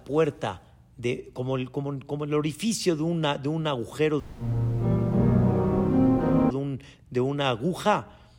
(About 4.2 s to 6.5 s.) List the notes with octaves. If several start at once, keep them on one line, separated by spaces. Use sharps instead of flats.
C2 A#2
C#2 A#2 E3 G3
B1 F#2 D#3 G3 G#3 A#3
C3 D#3 F#3 G3
A#2 C4
E2 D3 D#3 A#3 C4